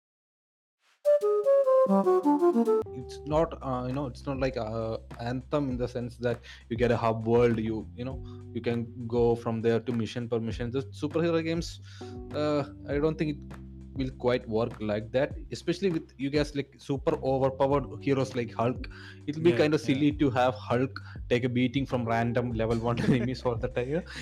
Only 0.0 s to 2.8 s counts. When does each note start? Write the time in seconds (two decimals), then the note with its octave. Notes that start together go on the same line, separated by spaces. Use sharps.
1.05 D5
1.22 G#4
1.45 C#5
1.65 C5
1.88 G3
2.05 F#4
2.24 D4
2.40 F4
2.54 A#3
2.66 A4